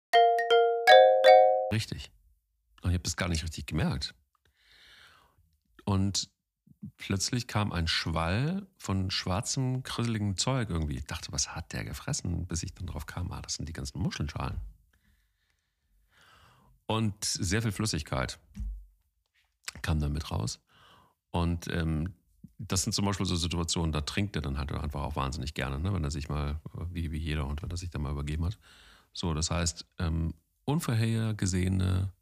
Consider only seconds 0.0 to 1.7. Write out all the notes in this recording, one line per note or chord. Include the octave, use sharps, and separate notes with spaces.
A#4 F5 A#6
A#6
A#4 F5
C5 D#5 F#5 G#6
C5 D#5 F#5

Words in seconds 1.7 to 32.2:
richtig. Und ich habe das gar nicht richtig gemerkt. Und plötzlich kam ein Schwall von schwarzem, krisseligem Zeug irgendwie. Ich dachte, was hat der gefressen? Bis ich dann drauf kam, ah, das sind die ganzen Muschelschalen. Und sehr viel Flüssigkeit kam da mit raus. Und ähm, das sind zum Beispiel so Situationen, da trinkt er dann halt einfach auch wahnsinnig gerne, ne? wenn er sich mal, wie, wie jeder Hund, wenn er sich da mal übergeben hat. So, das heißt, ähm, unvorhergesehene